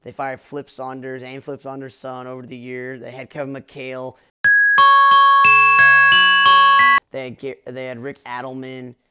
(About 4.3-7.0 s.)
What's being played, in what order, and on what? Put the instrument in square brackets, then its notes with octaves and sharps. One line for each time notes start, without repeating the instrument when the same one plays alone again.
[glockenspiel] G#6
C#6
C#6
E7
G#6
F#7
C#6
B6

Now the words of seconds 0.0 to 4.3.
They fired Flip Saunders and Flip Saunders' son over the years. They had Kevin McHale.